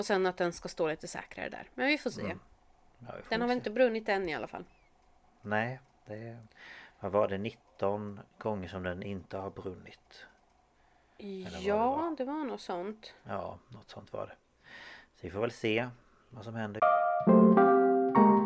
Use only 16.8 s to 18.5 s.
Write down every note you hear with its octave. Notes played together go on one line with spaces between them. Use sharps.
D#5 F5 D6
F#3 A3 A#3 G4 C5
C4 G4 F5
G#3 A#3 G4 A#5 C#6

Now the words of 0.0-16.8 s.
och sen att den ska stå lite säkrare där. Men vi får se. Ja, vi får Den har väl inte brunnit än i alla fall. Nej, det... Vad var det? 19 gånger som den inte har brunnit. vad det Ja, var. det var något sånt. Ja, något sånt var det. Så vi får väl se vad som händer